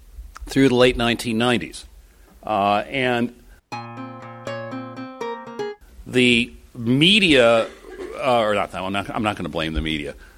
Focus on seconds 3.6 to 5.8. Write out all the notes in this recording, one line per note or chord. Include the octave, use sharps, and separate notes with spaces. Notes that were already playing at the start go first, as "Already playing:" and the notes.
A#2 G#5
C4
A#2
A#2 C#5
C4
C4
A#3 A#4
A#3
G#4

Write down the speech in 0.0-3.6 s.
through the late 1990s. Uh, and